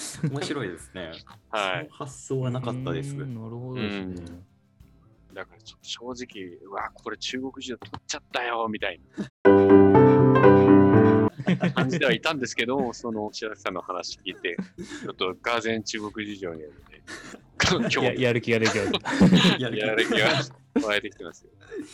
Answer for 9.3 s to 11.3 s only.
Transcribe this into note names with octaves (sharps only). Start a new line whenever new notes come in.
G2 G4 B4
G2 G4
C3 A4
C3
C5
G2 G4 B4
G2
A2